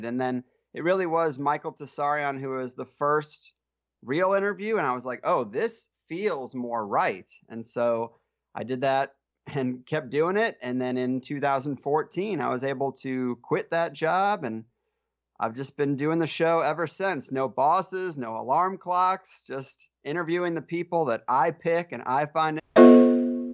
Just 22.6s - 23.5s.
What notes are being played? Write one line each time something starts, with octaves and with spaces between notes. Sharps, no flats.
B3 F4 A4 C5 D#5 E5